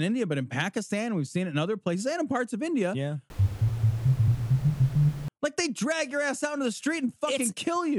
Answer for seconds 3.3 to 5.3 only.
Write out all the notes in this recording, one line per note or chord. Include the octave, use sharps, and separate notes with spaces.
G2
A2
A2
C3
A2
A#2
C3
D3
C3
D3